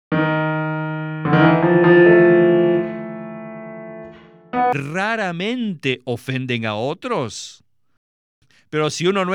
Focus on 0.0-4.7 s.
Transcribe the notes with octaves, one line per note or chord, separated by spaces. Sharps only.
D#3
D3
D#3
E3
F3
F3
A3
B3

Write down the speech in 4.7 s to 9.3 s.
raramente ofenden a otros. Pero si uno no